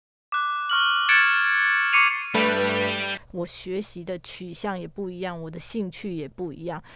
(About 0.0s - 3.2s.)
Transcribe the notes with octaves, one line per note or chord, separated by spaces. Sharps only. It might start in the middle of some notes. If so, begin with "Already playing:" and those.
D6 F#6
C#6 F6 F#7
F#6 G#6 A6 C#7 D7 E7
C#6 D6 C7 C#7 D#7 F7
G2 G3 A3 B4